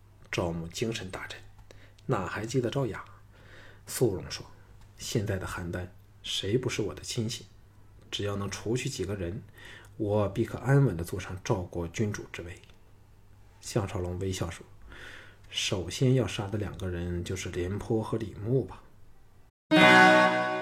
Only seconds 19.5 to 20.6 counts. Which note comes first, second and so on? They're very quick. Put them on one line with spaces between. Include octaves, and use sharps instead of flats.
D#4 F#3 B2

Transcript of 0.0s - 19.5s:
赵牧精神大振，哪还记得赵雅？素容说：“现在的邯郸，谁不是我的亲信？”只要能除去几个人，我必可安稳的坐上赵国君主之位。项少龙微笑说：“首先要杀的两个人就是廉颇和李牧吧？”